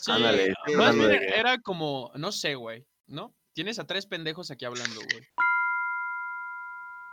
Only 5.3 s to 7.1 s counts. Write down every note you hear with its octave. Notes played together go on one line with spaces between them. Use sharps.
B5 F6 C7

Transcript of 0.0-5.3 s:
Sí, Ándale, eh, Más bien era como, no sé, güey, ¿no? Tienes a tres pendejos aquí hablando, güey.